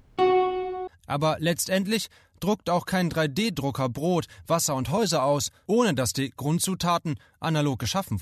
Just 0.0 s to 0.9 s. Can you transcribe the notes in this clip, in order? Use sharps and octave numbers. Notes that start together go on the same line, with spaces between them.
F#4